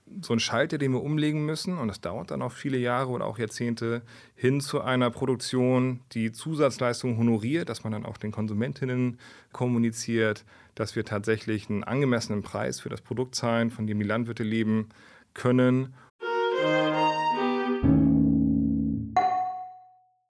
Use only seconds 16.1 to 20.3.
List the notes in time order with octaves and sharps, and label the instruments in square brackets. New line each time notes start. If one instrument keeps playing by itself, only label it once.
[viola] F#4 A#4
D#3 C5
A#5
B3 G4
[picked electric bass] D#2 A2 D#3 C#4
[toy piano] F#5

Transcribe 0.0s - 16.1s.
so einen Schalter, den wir umlegen müssen, und das dauert dann auch viele Jahre oder auch Jahrzehnte, hin zu einer Produktion, die Zusatzleistungen honoriert, dass man dann auch den Konsumentinnen kommuniziert, dass wir tatsächlich einen angemessenen Preis für das Produkt zahlen, von dem die Landwirte leben können